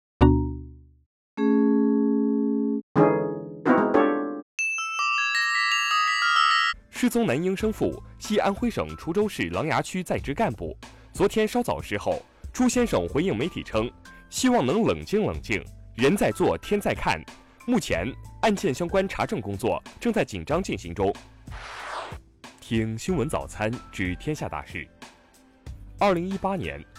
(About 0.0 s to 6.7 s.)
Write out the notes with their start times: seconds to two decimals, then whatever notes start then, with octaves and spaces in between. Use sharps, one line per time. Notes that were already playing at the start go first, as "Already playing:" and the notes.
0.21 D2 B2 B3 D4 F#4 A#5
1.37 A3 C#4 G#4
2.96 D3 E3 G#3 C#4 D#4 G#4
3.66 B3 C4 D#4 E4 F#4 A#4
3.78 G#3
3.94 D4 F4 G4 A4 C#5
4.59 E7
4.78 E6
4.99 D6
5.18 G#6
5.35 A#6
5.55 B6
5.72 F7
5.91 D#6
6.08 B6
6.22 F6
6.36 E6
6.51 A#6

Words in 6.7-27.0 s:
失踪男婴生父系安徽省滁州市琅琊区在职干部。昨天稍早时候，朱先生回应媒体称，希望能冷静冷静，人在做，天在看。目前案件相关查证工作正在紧张进行中。听新闻早餐知天下大事。二零一八年，